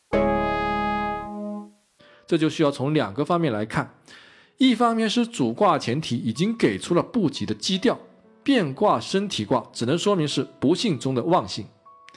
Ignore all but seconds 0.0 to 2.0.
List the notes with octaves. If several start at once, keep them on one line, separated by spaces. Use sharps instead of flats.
D1 G#3 E4 G#4 C#5